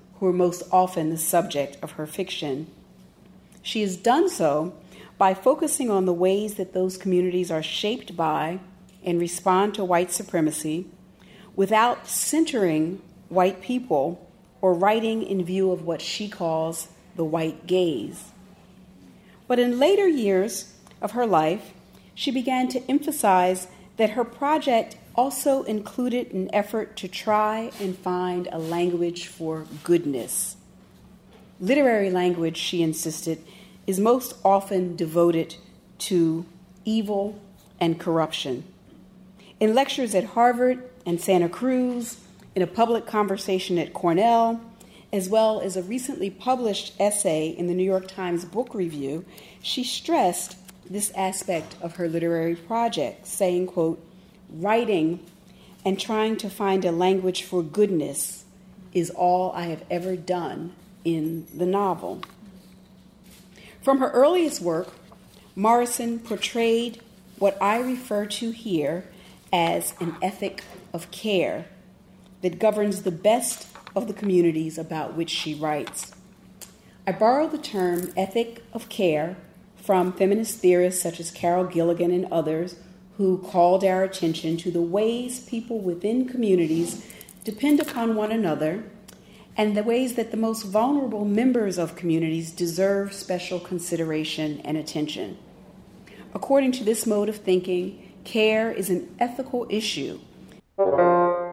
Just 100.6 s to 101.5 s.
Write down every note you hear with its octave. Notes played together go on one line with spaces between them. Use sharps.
G3
F#2
C#3
F3